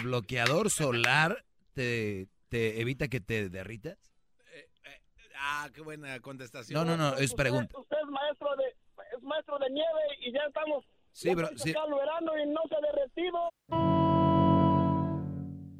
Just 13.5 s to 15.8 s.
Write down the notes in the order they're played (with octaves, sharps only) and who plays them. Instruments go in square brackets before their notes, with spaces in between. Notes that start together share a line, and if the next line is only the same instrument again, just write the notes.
[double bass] F#1 D3 [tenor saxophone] E4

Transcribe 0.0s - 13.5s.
bloqueador solar te, te evita que te derritas. Ah, qué buena contestación. No, no, no, es pregunta. Usted es maestro de es maestro de nieve y ya estamos Sí, bro, sí. verano y no se ha derretido.